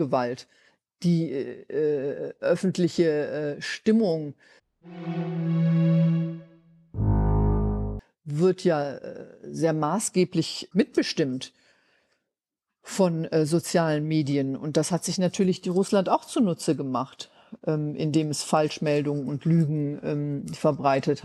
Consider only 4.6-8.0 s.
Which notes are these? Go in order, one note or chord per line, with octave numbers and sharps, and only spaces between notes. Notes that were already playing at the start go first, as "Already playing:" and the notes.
E3 F3 F#4
E3 C#5
G#1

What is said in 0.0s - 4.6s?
Gewalt. Die äh, öffentliche äh, Stimmung